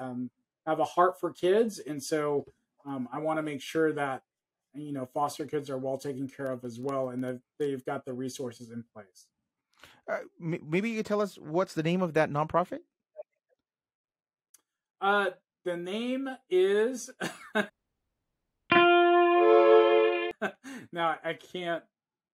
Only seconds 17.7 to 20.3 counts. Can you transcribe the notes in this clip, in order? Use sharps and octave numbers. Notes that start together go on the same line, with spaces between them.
F4
A4 C#5